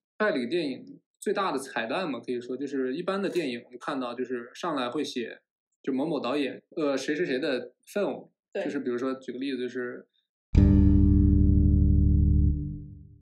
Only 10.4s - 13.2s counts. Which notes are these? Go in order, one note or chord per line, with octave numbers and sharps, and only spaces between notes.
D1 G2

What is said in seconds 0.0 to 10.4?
拜里电影最大的彩蛋嘛，可以说就是一般的电影，我们看到就是上来会写 就某某导演呃谁谁谁的 film。对就是比如说举个例子，就是